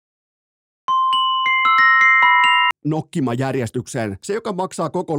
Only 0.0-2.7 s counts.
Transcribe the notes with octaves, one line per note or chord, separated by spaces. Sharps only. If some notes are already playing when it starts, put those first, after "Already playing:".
C6
F#7
C7
E6
A#6
C7
B5
F7